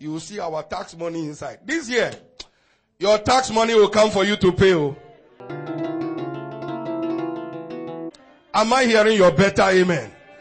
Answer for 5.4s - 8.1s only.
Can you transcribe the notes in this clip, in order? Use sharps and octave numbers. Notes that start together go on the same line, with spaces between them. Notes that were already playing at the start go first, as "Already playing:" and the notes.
Already playing: B2 G3
D3 F4
D#3 E4
E4
D#3 F4
D#3 F#4
C#3 F4
A3
A3
F4
A#3 E4
F3 E4
A#3 F4
F#4
E3 F4
A3
E3
B3 F#4
E3